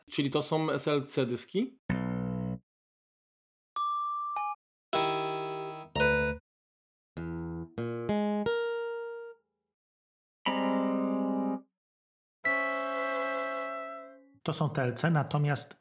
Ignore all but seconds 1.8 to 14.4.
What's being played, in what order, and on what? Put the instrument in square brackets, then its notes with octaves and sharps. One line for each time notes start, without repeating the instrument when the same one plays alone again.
[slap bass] B1
[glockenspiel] D6
G#5
[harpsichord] D#3 E4 [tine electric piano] G4
[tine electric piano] D2 A3 [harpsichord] B4 A#5
[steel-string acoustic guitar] E2
A#2
G#3
A#4
[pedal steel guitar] G3 G#3 C4 A#5 B5
[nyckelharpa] C#4 [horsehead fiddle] C5 [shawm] E5 [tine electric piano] B6